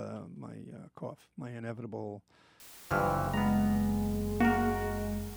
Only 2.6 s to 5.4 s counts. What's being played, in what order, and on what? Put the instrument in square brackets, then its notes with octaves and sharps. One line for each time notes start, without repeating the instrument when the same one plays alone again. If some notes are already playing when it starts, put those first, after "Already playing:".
[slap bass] F#1 [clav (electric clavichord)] G2 E3 F3 [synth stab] F6
[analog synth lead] G#3 [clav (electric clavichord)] B3 A#5
[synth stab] A#3 [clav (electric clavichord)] F#4 A#4